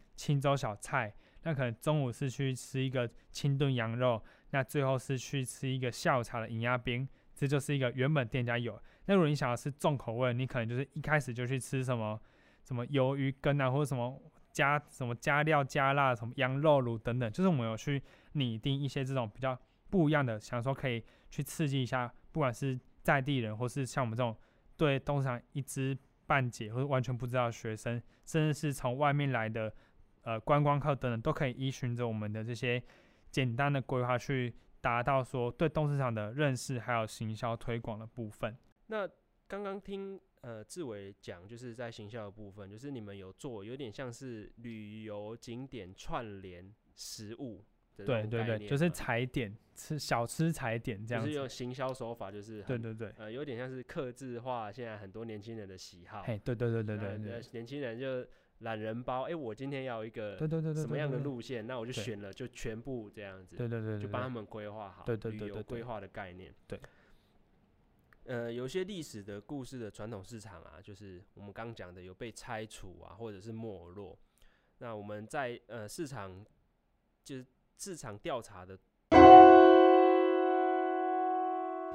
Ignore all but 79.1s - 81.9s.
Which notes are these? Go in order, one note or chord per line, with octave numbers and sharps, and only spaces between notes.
E4 F#4 C5 F#5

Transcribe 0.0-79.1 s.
清粥小菜。那可能中午是去吃一个清炖羊肉，那最后是去吃一个下午茶的银鸭冰，这就是一个原本店家有。那如果你想要吃重口味，你可能就是一开始就去吃什么什么鱿鱼羹啊，或者什么加什么加料加辣，什么羊肉炉等等，就是我们有去拟定一些这种比较不一样的，想说可以去刺激一下，不管是在地人，或是像我们这种对东厂一知半解或者完全不知道的学生，甚至是从外面来的呃观光客等等，都可以依循着我们的这些简单的规划去达到说对东市场的认识，还有行销推广的部分。那刚刚听呃志伟讲，就是在行销的部分，就是你们有做有点像是旅游景点串联食物。对对对，就是踩点吃小吃踩点这样子，就是用行销手法，就是对对对，呃，有点像是客制化现在很多年轻人的喜好。嘿，对对对对对对，年轻人就懒人包，哎，我今天要一个对对对什么样的路线，那我就选了，就全部这样子。对对对，就帮他们规划好，对对对，旅游规划的概念。对，呃，有些历史的故事的传统市场啊，就是我们刚讲的有被拆除啊，或者是没落。那我们在呃市场就是。市场调查的